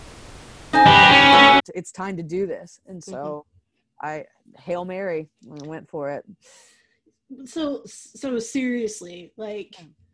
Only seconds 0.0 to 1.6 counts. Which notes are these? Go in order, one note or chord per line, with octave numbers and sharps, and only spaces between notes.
D#4 C5 G#5
G4 B4
C#4
A3 B3 F#4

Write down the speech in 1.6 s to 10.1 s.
it's time to do this. And so I hail Mary, I went for it. So, so seriously, like,